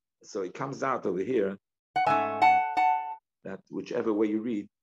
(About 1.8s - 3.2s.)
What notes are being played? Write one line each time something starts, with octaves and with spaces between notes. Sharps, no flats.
F#5
G#2 E3 A3 C#4 E5 G#5
F#5 A5
F#5 A5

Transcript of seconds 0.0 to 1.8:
so it comes out over here